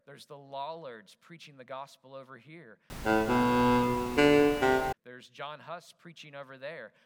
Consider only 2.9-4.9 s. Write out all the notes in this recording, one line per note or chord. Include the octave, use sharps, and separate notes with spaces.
A2
B2
D3
C3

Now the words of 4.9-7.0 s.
There's John Huss preaching over there.